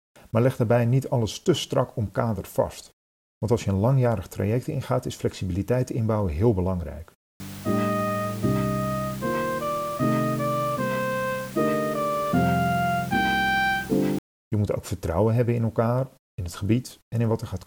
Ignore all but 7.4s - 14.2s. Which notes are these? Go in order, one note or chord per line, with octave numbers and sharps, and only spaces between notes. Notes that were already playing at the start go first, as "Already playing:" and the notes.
Already playing: G2 D3
A2 G3 D4 D#5
C2 C3 G3 D4 D#5
D#3 A#3 F4 C5
D5
C3 D#3 A3 D#5
D5
C3 G3 A#3 C5
D3 A3 D#4 G4 A#4 D#5
D5
F2 C3 G3 C4 F5
C2 C3 F3 A#3 D#4 G5
D3 G3 C4 F4 A4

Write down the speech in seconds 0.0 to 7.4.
Maar leg daarbij niet alles te strak omkaderd vast. Want als je een langjarig traject ingaat, is flexibiliteit inbouwen heel belangrijk.